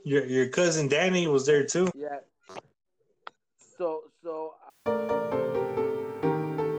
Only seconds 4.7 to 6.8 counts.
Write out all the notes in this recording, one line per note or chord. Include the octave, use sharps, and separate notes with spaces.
A3 A#4 D5
A#4 D5
C3 A4 C5
G4 A#4
C3 A4
D#3 G4 A#4
A4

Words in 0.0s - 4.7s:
Your your cousin Danny was there too. Yeah. So so